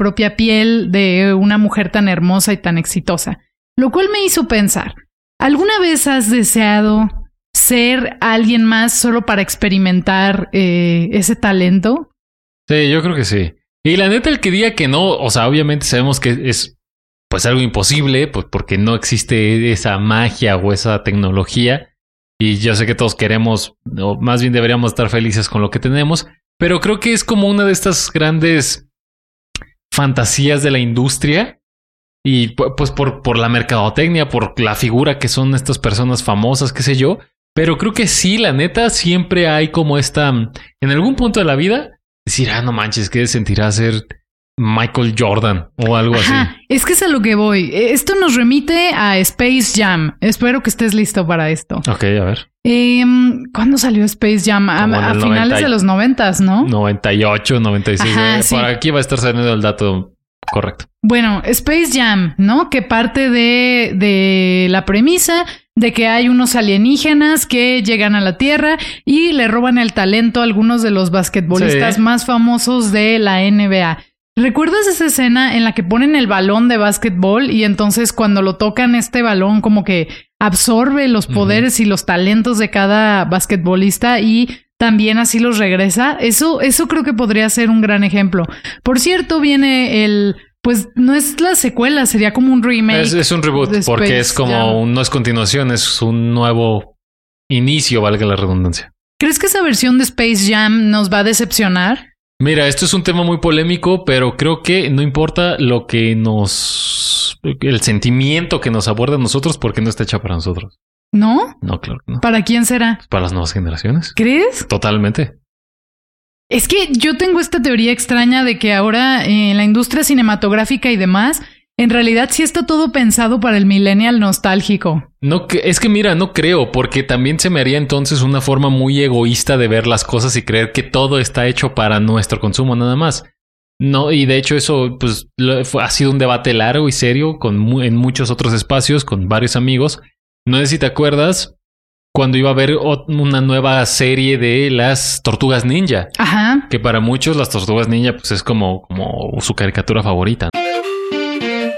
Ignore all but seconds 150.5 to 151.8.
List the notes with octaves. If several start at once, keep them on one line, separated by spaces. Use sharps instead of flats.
F4 F5
C5
A#4
G4
D4
G4
A#3 F4
C5
D5